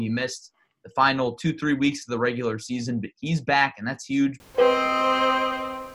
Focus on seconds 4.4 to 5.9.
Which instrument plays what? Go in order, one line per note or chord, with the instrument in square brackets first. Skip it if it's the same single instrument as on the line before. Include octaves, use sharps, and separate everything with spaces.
[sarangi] C4 [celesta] B4 [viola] C5 D#5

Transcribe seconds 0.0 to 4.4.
He missed the final two, three weeks of the regular season, but he's back, and that's huge